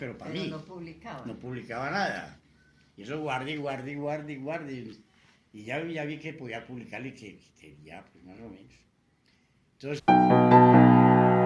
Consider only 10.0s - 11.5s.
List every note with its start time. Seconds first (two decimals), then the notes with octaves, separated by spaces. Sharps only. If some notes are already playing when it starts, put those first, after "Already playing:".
10.08 B1 G5
10.30 B2
10.51 B2 A5
10.73 B1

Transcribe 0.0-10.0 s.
pero para pero mí. no publicaba. No publicaba nada. Y eso guardé, guardé, guardé, guardé. Y ya, ya vi que podía publicar y que, que ya, pues más o menos. Entonces